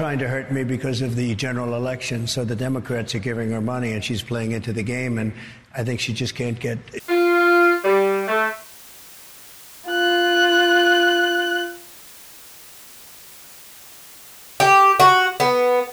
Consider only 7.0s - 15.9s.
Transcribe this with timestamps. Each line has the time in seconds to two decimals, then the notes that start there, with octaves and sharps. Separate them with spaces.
7.09 F4
7.84 G3
8.27 A3
9.89 F4 F#6
14.60 G4
15.00 F#4
15.40 B3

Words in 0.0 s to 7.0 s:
trying to hurt me because of the general election. So the Democrats are giving her money, and she's playing into the game. And I think she just can't get.